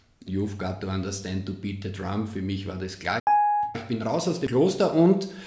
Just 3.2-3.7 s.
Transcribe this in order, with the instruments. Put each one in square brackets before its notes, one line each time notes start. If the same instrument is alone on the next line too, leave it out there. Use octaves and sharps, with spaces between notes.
[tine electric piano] G#5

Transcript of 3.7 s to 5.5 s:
Ich bin raus aus dem Kloster und